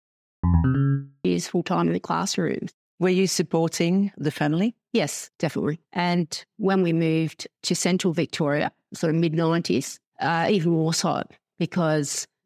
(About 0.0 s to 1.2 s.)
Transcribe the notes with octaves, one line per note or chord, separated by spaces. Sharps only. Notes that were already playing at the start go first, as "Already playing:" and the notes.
F2
E2
C3
C#3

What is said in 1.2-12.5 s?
years full time in the classroom. Were you supporting the family? Yes, definitely. And when we moved to central Victoria, sort of mid 90s, uh, even more so because